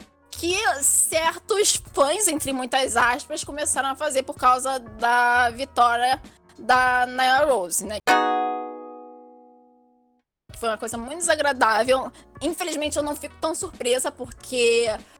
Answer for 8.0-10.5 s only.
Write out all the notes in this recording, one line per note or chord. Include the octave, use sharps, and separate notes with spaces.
B3 D#4 F#4 G#4